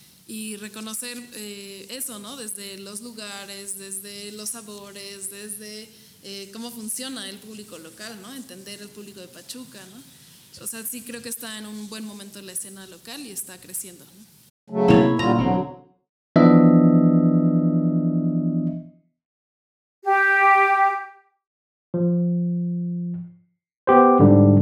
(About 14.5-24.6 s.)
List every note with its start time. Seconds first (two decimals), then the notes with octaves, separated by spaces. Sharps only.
14.70 C#3 F#3 A3
14.88 C3 A#3 E4 C#5
15.19 A#2 D3 G3 F4 A#5
15.38 E1 D3 F#3 C4
16.36 E3 F3 B3 D4 D#5 E5
20.05 G4
21.94 F3
23.87 B3 G4 C5
24.19 G#2 D3 G3